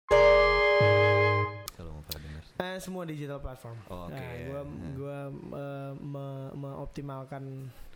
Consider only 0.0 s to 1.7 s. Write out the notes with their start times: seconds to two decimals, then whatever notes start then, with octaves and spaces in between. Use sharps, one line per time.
0.11 F1 G#4 A#4 D5 C6
0.80 G#2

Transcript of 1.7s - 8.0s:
kalau mau pada denger? Eh, semua digital platform. Oh, oke. Nah, gua gua eh, me- meoptimalkan